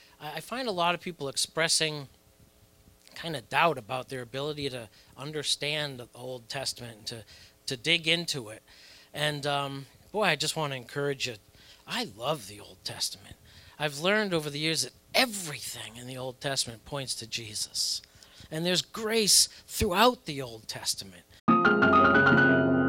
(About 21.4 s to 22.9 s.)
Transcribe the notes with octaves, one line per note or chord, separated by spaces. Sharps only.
F3 D#6
G#3 F6
F#2 F6
D#6
C#4
F6
C#3 F#6
F6
F3
F#6
F#2
C4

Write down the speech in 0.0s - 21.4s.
I find a lot of people expressing kind of doubt about their ability to understand the Old Testament, to to dig into it. And um, boy, I just want to encourage you. I love the Old Testament. I've learned over the years that everything in the Old Testament points to Jesus. And there's grace throughout the Old Testament.